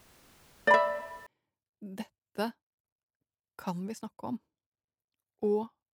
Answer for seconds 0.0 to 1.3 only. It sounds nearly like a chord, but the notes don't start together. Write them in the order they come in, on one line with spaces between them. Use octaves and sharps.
D5 B5 E5